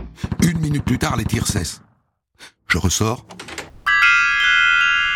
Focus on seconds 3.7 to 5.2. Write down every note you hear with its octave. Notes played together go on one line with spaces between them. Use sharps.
D6 E6 G6 G#6 B6 F#7
F6 C7 C#7 D#7 E7 F#7
F#6 G7
F7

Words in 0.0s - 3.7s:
Une minute plus tard, les tirs cessent. Je ressors.